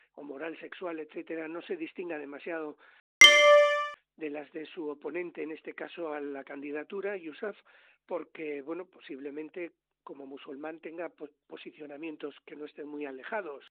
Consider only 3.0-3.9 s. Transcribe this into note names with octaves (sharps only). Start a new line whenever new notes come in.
D5 C7 G7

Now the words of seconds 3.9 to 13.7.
de las de su oponente, en este caso a la candidatura, Yusuf, porque, bueno, posiblemente como musulmán tenga posicionamientos que no estén muy alejados.